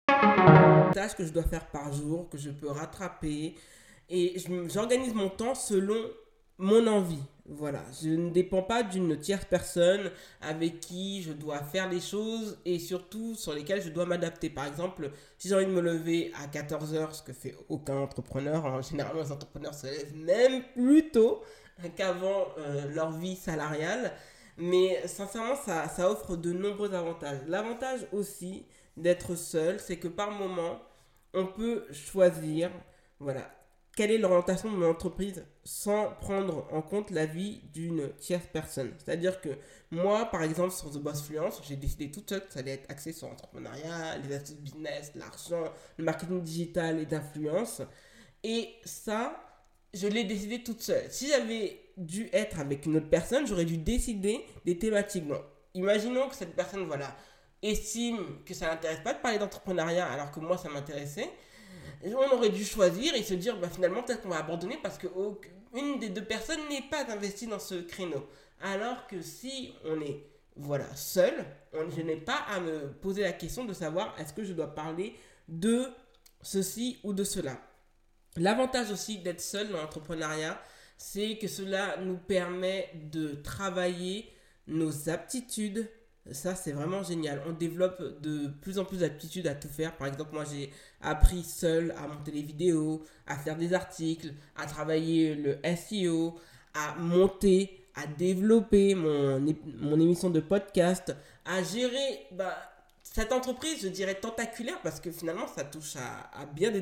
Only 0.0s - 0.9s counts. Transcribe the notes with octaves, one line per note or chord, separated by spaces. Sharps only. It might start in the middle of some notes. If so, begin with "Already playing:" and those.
C#4
G#3
F#3
D#3
F#3